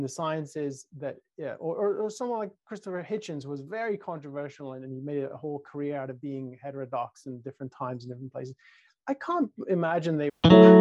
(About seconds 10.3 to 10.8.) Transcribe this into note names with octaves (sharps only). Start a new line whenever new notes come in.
E3
F#3 A3 E4 A4 C#5 E5